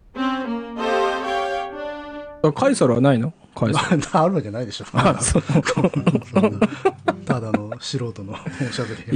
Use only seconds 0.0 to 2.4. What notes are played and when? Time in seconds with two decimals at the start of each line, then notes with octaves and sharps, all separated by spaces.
0.17 C4 C#4
0.48 A#3
0.78 C4 G4 A4 C5 D#5 F5
1.24 G4 C#5 F5 G5
1.73 D4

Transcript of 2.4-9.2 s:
あカイサルはないの？カイサル。あるわけないでしょ。あ そうただの素人のおしゃべり。